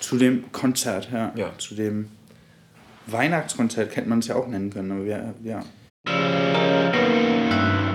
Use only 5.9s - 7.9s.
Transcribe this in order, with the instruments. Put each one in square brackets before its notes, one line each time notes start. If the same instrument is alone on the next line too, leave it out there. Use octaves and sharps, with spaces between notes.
[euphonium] C#3 [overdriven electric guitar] F3 G3 [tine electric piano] E6
[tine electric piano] C#4 A#4 D#5
[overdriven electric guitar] F#2 D#3 [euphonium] A#3 [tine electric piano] B3
[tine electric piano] G2 E5 F#6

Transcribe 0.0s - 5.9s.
Zu dem Konzert, ja. Ja. Zu dem Weihnachtskonzert hätte man es ja auch nennen können. Aber wir, ja,